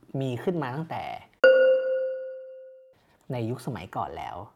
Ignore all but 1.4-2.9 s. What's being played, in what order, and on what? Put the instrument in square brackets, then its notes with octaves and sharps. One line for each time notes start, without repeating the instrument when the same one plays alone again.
[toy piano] C5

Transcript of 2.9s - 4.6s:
ในยุคสมัยก่อนแล้ว